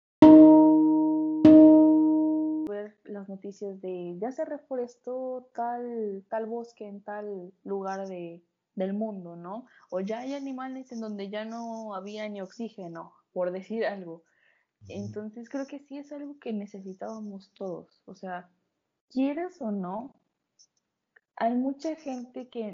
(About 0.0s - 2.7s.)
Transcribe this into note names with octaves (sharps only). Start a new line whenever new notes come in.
D#4
D#4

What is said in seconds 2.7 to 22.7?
ver las noticias de ya se reforestó tal, tal bosque en tal lugar de, del mundo, ¿no? O ya hay animales en donde ya no había ni oxígeno, por decir algo. Entonces creo que sí es algo que necesitábamos todos. O sea, quieras o no, hay mucha gente que